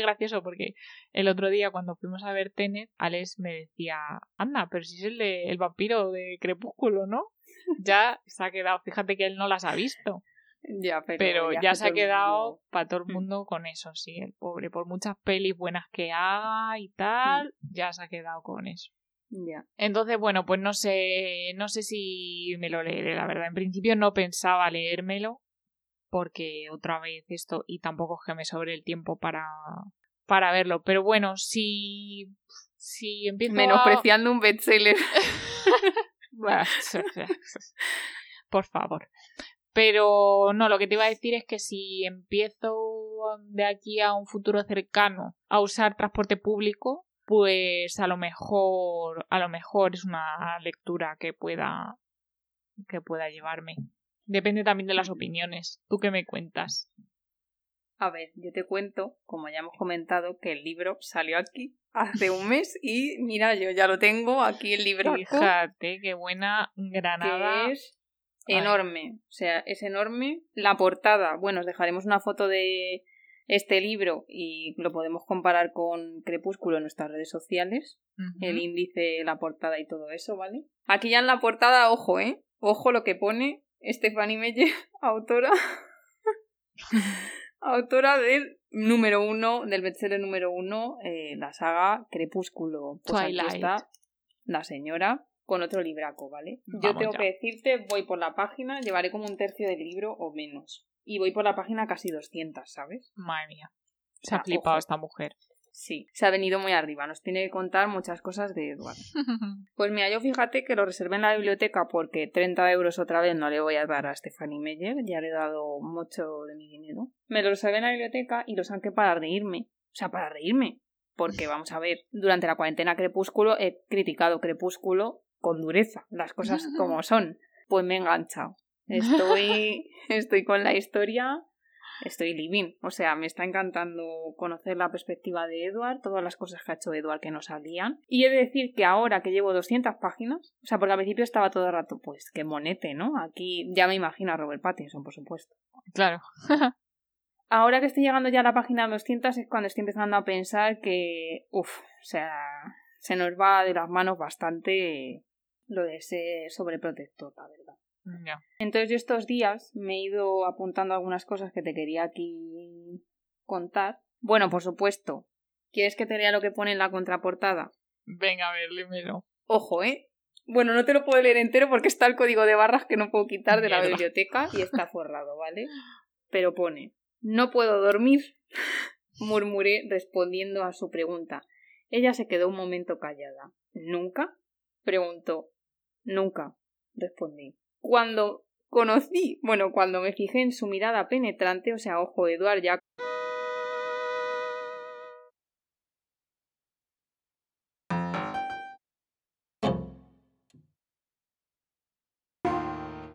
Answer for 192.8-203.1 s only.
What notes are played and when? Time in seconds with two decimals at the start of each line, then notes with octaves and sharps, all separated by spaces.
192.99 B4 D#5
197.90 F2
198.14 G#1
198.34 G5
198.50 G5
199.63 C2 F2 A2 C#3 A3
202.45 D#2 A2 D#3 F4